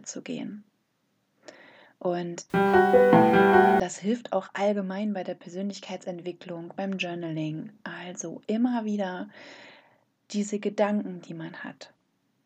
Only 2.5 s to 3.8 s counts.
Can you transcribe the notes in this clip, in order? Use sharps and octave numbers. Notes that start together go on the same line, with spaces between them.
G3
F#4
B3
A2
G3
F#4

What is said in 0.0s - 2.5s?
zu gehen. Und